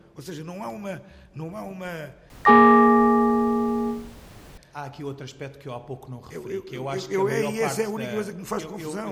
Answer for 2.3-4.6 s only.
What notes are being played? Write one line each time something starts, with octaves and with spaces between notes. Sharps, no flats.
A#3 G#4 G#5 D6 A#6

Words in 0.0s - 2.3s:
Ou seja, não há uma, não há uma